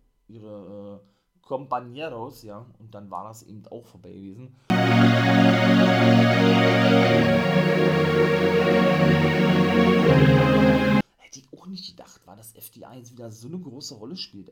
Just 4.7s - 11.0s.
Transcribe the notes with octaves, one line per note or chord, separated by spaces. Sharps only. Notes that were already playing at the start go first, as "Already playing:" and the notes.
Already playing: A#2 F#3 A#3 C#4 D#5 F#5
C#5 F5
A#4 C#5
F2 D#3 F#3 A#3 A#4 C#5
F#4 A#4
D#2 C#3 G#3 C4 G#4 C5